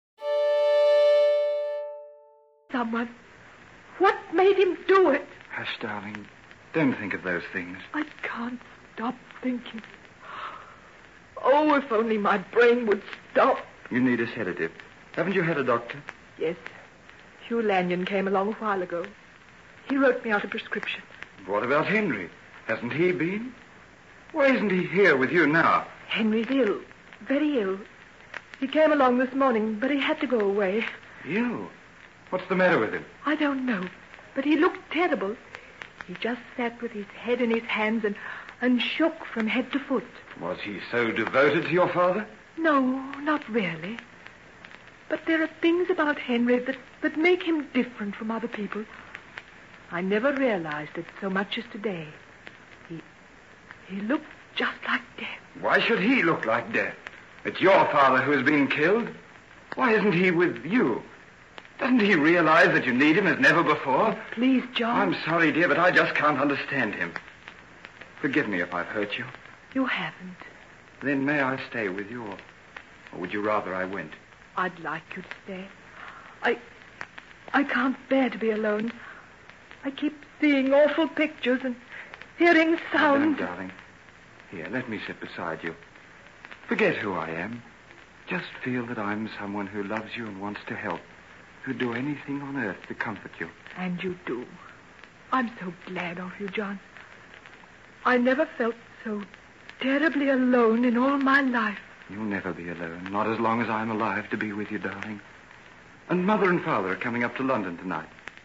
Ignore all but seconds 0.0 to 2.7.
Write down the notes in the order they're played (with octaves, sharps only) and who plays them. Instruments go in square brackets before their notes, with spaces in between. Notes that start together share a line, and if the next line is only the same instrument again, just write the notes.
[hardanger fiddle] A4 D5